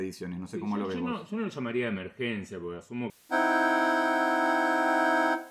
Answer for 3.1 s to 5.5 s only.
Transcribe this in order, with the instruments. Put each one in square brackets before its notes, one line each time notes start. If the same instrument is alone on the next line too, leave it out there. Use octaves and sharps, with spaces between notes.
[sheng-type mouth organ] C4 D#4 E4 F#5 G5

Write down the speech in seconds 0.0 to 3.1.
ediciones. No sé Sí, cómo yo, lo yo vemos. no, yo no lo llamaría emergencia, porque asumo